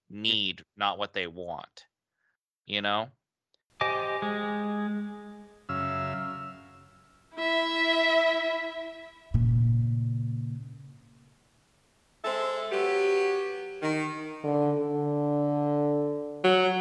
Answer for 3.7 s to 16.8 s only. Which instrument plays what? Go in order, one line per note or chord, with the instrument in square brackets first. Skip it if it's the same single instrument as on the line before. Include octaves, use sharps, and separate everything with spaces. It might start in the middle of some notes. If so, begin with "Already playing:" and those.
[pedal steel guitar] G4 C5 D#5 G#5 D6
G#3
[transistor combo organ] F#2 C#3 E5 F5 E6
[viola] E4 E5
[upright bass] A#2 C#3
[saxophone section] G#3 A4 C5 E5
F#3 B3 G4
D#3
[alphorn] D3
D3
[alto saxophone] F#3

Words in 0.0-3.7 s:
need, not what they want. You know?